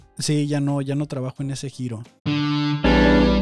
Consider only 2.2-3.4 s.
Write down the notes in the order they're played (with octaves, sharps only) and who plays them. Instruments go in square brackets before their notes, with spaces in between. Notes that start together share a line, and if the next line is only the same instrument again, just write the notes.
[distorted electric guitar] D3
[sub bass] A#1 [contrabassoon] E2 [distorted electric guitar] G3 [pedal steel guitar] C#4 D4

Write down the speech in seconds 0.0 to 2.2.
Sí, ya no, ya no trabajo en ese giro.